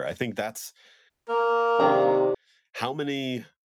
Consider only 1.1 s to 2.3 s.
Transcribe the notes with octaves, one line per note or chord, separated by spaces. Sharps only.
A#3 A#4
C3 D#3 D4 A#5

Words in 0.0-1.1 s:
I think that's